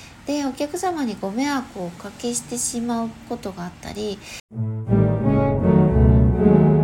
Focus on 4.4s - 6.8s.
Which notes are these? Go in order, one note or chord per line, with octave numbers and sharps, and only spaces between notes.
A2
A1 A2 D#3 G3
F#1 C#2 A2 G#3 C#4
F2 D#3 F#3 A3
C#2 F#2 B2 A3
D#2 F#3 G#3 A3